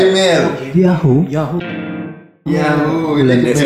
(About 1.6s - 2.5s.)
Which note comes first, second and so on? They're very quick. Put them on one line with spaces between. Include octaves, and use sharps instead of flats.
F3 A2 F#2 D#3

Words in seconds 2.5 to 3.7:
Yahoo, Bulan ini Desember.